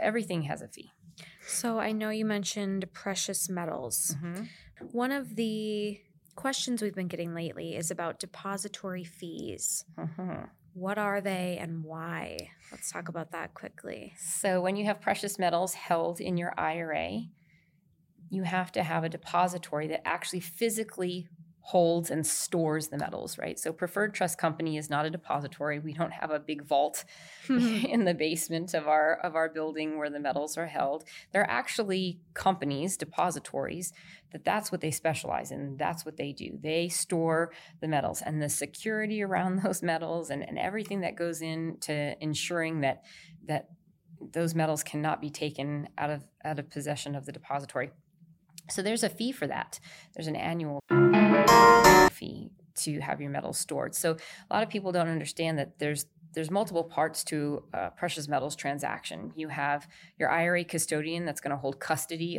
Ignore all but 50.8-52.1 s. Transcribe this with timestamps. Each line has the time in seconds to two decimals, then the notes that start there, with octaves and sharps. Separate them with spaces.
50.91 C#2 E4 F4
51.13 G#3 A3 G#5
51.31 E4 G#4 D5
51.48 G3 A#3 C6
51.63 A#4
51.84 F#3 D4 A#5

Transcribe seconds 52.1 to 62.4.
fee to have your metals stored. So a lot of people don't understand that there's there's multiple parts to a precious metals transaction. You have your IRA custodian that's going to hold custody